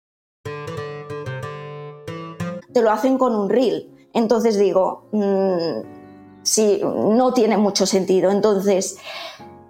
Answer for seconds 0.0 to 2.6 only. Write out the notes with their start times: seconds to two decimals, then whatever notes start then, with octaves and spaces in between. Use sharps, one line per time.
0.45 D3
0.67 E3
0.77 D3
1.10 D3
1.26 C3
1.43 D3
2.08 E3
2.40 F3